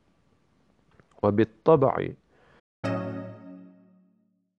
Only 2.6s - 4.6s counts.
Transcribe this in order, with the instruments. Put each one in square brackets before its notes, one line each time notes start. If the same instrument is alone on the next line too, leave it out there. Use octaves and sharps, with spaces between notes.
[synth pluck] A2 F#3 C#4 D#5 E7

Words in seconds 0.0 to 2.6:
وبالطبع